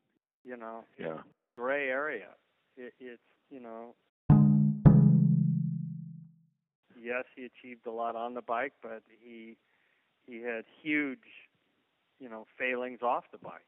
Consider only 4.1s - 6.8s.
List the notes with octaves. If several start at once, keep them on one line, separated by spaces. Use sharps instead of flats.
D3 G#3
C#3 E3 G3 G#3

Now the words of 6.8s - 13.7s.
yes, he achieved a lot on the bike, but he he had huge, you know, failings off the bike.